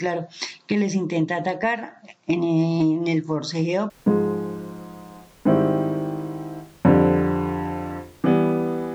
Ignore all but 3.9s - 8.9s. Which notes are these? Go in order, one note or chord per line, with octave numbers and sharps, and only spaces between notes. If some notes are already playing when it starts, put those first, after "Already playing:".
G#2 F3 G#3
G#2 D#3 G3 C4 E4
F2 D3 G3 C4
E3 G3 B3